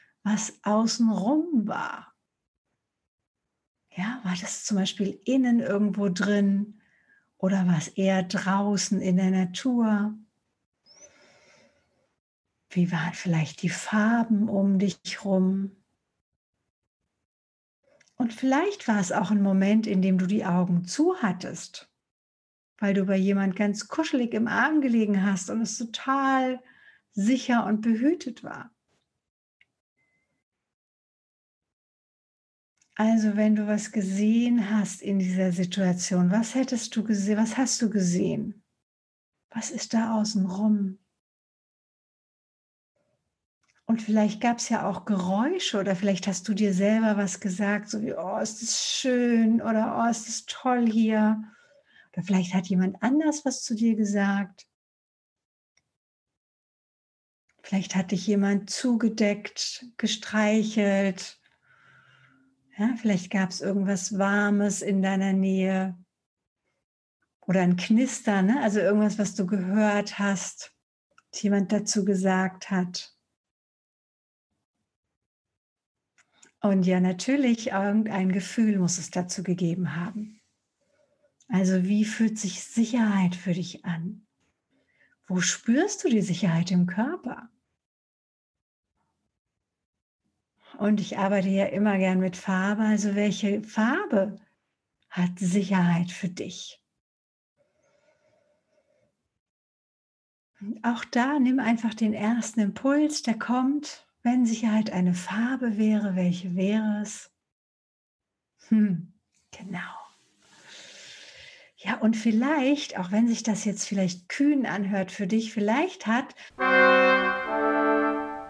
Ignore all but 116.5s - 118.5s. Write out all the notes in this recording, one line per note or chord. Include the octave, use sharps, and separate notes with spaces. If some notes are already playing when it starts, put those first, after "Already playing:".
G3 C4 F#4 C5
A3 D4 A4 E5 G5